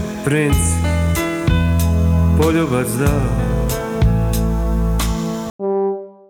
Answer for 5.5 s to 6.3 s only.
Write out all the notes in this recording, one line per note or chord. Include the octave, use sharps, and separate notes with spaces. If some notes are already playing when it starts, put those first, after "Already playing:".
G3